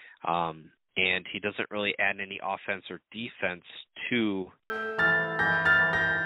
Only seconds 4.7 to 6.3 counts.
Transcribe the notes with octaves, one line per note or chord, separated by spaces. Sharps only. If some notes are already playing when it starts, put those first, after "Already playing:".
Already playing: A3 E6 G6
E3 F6 A6
E3 G6 A#6
F6 A6
E3
G6 A#6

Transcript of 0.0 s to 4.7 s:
Um, and he doesn't really add any offense or defense to